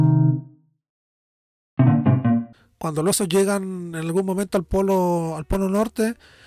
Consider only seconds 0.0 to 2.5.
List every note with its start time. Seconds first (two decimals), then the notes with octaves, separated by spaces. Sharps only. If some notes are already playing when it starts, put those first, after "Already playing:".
Already playing: C3 D#3
1.79 C3
1.87 A#2 D3
2.06 G#2 C3
2.25 A#2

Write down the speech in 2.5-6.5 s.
Cuando los osos llegan en algún momento al polo, al polo norte,